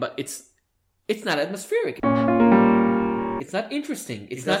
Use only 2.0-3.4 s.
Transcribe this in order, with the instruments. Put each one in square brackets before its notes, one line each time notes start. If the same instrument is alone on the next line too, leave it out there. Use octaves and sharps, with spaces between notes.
[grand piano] A#2 [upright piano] C#4
[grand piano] F4
[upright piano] A#3
[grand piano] G3